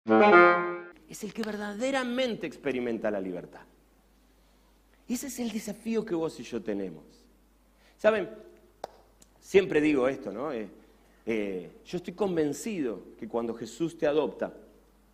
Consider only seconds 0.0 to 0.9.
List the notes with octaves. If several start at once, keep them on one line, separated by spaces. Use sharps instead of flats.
A2
G#3
F3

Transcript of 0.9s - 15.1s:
es el que verdaderamente experimenta la libertad. Ese es el desafío que vos y yo tenemos. Saben, siempre digo esto, ¿no? Eh, Eh, yo estoy convencido que cuando Jesús te adopta,